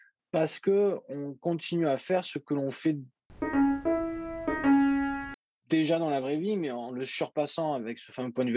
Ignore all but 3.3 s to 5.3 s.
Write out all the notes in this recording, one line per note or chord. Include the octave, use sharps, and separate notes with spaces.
D#4
C#4
E4
D#4
C#4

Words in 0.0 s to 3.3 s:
parce que on continue à faire ce que l'on fait